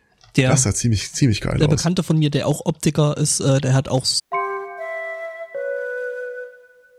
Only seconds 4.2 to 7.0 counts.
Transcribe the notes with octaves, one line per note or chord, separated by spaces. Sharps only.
G4 F5 C6 C#7
E5
B4 C#5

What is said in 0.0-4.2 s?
Der, Das sah ziemlich ziemlich geil der aus. Bekannte von mir, der auch Optiker ist, äh, der hat auch